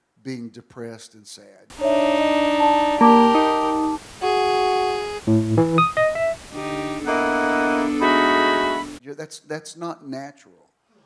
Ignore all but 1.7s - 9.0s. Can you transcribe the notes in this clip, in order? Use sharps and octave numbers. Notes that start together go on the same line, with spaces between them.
D4 D#4 C#5 E5
D#5
D5 A5
A#3 G4 A#4 A5 D6
D#4
F#4 G#4
A2
E3
D#6
D#5
E5
D3 D#4 G4
A#3 B3 D4 E4 A4 D#5 F#5
G#3 A3 D#4 F#4 B5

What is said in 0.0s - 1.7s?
being depressed and sad.